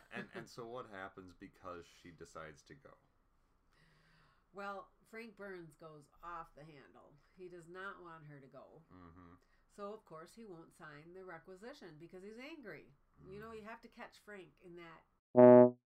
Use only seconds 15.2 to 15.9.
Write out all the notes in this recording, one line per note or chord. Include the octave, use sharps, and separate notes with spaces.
B2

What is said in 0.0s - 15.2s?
and and so what happens because she decides to go? well, Frank Burns goes off the handle. He does not want her to go. Mm-hmm. So, of course, he won't sign the requisition because he's angry. You know, you have to catch Frank in that